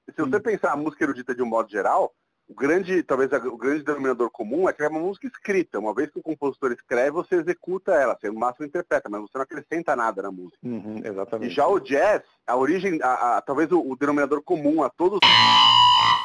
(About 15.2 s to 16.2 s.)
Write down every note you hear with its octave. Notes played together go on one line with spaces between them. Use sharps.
B5 C6